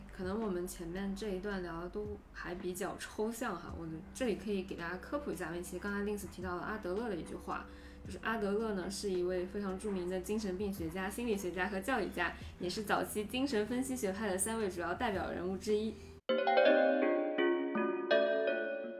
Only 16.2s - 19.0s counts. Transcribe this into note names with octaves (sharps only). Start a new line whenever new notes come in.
A#3 D#4 G4 C5
C#5
F5 G5
C5 D5
C4 D#4 G4 C#5 D#5
D4 F4 G#4
C#4 F4 G#4
A3 C#4 F#4
A3 C#4 F#4 A4 D5 E5
A#3 D4 F4 A4 C#5
A#3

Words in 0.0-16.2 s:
可能我们前面这一段聊的都还比较抽象哈，我这里可以给大家科普一下，因为其实刚才 Lins 提到了阿德勒的一句话，就是阿德勒呢是一位非常著名的精神病学家、心理学家和教育家，也是早期精神分析学派的三位主要代表人物之一。